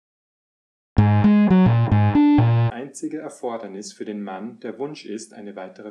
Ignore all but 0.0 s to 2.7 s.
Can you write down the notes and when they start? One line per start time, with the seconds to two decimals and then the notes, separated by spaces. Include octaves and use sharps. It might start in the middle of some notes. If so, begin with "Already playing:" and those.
0.98 G#2
1.24 G#3
1.50 F#3
1.66 A#2
1.92 G#2
2.15 D4
2.38 A#2